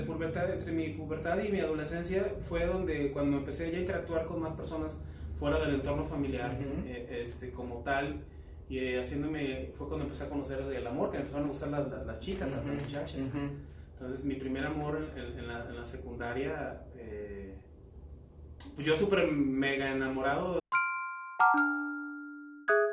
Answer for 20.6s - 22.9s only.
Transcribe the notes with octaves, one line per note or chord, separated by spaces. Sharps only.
C6 F6 D7
F#5 A5 A#5 D6 F6
D4 F6
G#4 E5 D#6 F#6 G#6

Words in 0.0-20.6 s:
pubertad, entre mi pubertad y mi adolescencia, fue donde cuando empecé ya a interactuar con más personas fuera del entorno familiar eh, este, como tal. Y eh, haciéndome, fue cuando empecé a conocer el amor, que me empezaron a gustar las, las, chicas, las muchachas. Entonces, mi primer amor en, la, secundaria, eh, pues yo súper mega enamorado